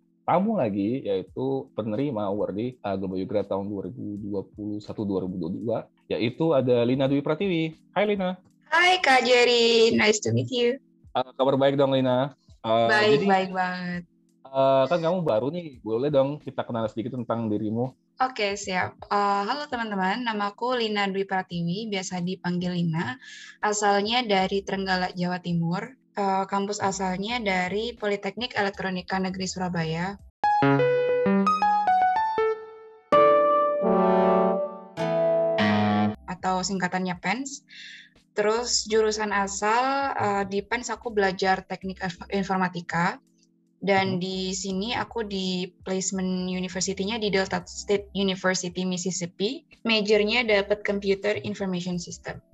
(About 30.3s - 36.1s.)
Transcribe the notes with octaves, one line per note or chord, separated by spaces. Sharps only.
G#5
C#3
B4
B4
G3
D#6
G#5
F#5
F#5
A5
A4
D5
F#3 G3 A3
E3 A3 B3
G#2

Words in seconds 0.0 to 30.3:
tamu lagi yaitu penerima award di uh, Global Yogurt tahun 2021-2022 yaitu ada Lina Dwi Pratiwi. Hai Lina. Hai Kak Jerry, nice to meet you. Uh, kabar baik dong Lina. Uh, baik, jadi, baik banget. Uh, kan kamu baru nih, boleh dong kita kenal sedikit tentang dirimu. Oke, siap. Uh, halo teman-teman, namaku Lina Dwi Pratiwi, biasa dipanggil Lina. Asalnya dari Trenggalek, Jawa Timur. Uh, kampus asalnya dari Politeknik Elektronika Negeri Surabaya,